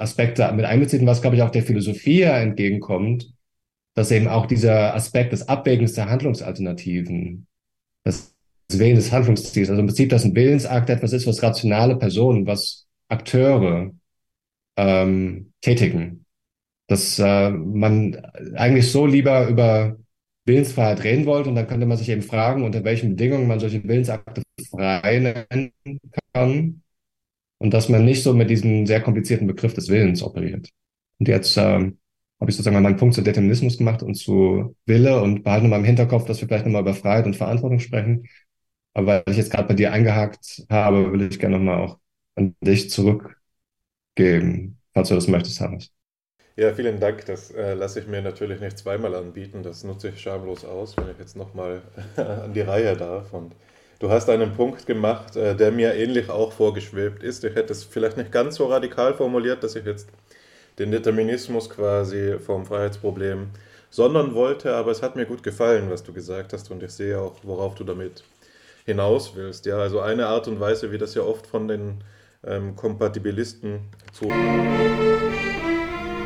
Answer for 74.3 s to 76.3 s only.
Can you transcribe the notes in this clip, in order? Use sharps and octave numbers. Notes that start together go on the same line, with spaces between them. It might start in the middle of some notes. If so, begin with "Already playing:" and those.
Already playing: D3 F#3 A#3 F4
A4
A4
G4
E4
D#3 G#3 F4